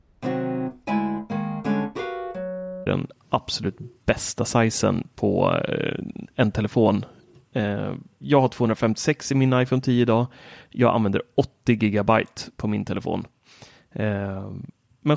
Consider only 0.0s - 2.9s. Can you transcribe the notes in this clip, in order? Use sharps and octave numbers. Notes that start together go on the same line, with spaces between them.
C3 D#3 F#3 C4 D#4 F#4
D2 G#3 E4 D5 E5 G#5
D#3 G#3 A#3
D3 G3 G#3 C#4 D4 A4
E4 F#4 G4 A#4 B4 F5
F#3